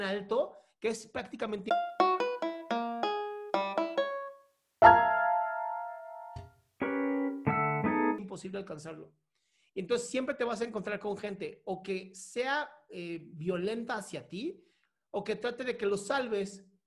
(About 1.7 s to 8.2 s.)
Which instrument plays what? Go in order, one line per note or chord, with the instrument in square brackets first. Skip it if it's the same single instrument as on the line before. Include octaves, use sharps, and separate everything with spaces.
[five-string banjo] F5
F#4
B4
E4
A#3
G#4
G3
E4
C#5
[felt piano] E5 F5 A5 A#5 F6 G#6
[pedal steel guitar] C#4 G4 A#4 B4 C#6
D3 A3 E5 F#5 E6
A3 B3 D#4 G#4 A4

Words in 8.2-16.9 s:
imposible alcanzarlo. Entonces siempre te vas a encontrar con gente o que sea eh, violenta hacia ti o que trate de que lo salves.